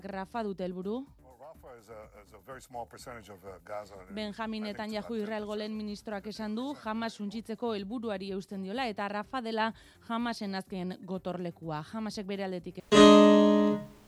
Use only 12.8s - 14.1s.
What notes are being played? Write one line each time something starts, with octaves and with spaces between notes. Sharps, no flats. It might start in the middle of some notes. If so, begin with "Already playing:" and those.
G#3 D4 D#4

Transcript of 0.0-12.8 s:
Rafa dute helburu. Benjamin Netanyahu Israelgo lehen ministroak esan du, jamas untxitzeko helburuari eusten diola, eta Rafa dela jamasen azken gotorlekua. Jamasek bere aldetik